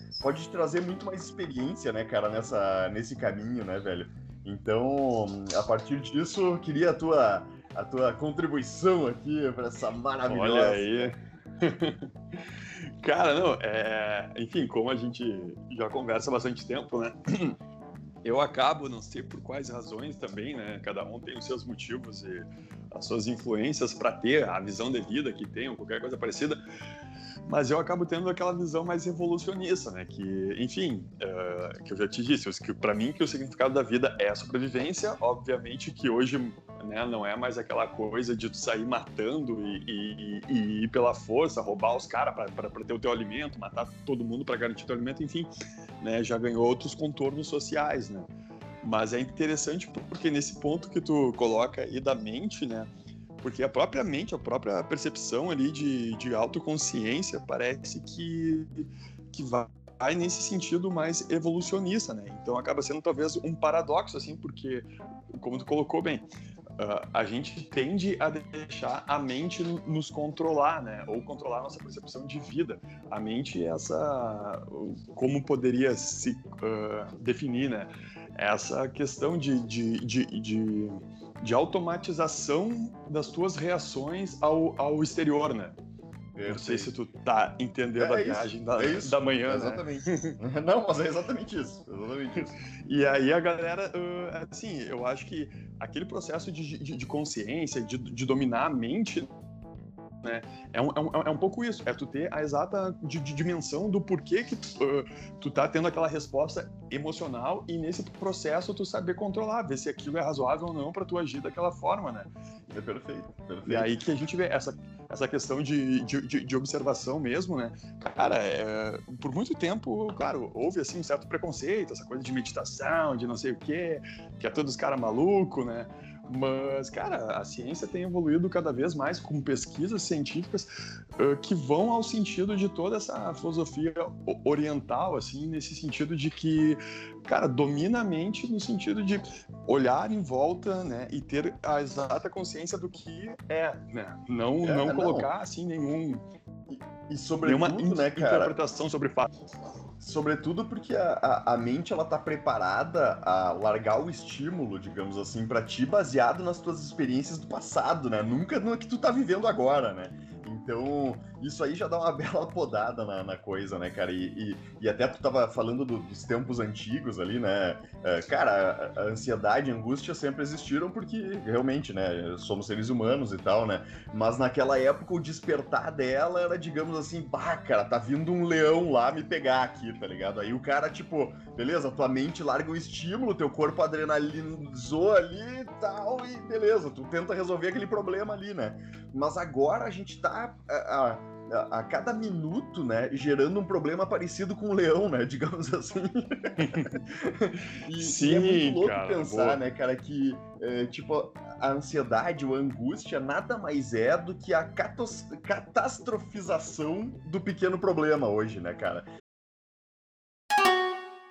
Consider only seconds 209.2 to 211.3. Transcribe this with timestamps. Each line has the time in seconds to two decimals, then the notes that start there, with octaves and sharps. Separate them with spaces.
210.50 G#5
210.58 G4
210.65 F#4